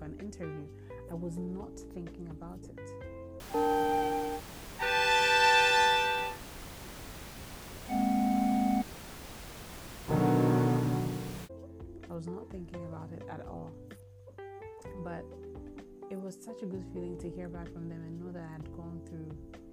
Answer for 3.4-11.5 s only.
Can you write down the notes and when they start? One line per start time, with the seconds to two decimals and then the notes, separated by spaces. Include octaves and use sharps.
3.54 D4 A#4 G5 A5
4.81 G4 B4 G5 A5
7.89 G#3 A#3 C4 F#5
10.09 B2 D3 D#3 F#3